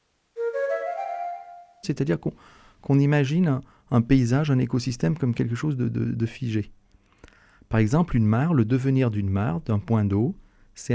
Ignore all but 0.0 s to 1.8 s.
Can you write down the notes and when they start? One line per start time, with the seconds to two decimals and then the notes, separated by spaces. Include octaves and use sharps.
0.37 A#4
0.53 C#5
0.70 E5
0.86 F5
0.97 G5
1.07 F5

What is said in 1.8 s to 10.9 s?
c'est-à-dire qu'on imagine un, un paysage, un écosystème comme quelque chose de, de- de figé. Par exemple, une mare, le devenir d'une mare, d'un point d'eau, c'est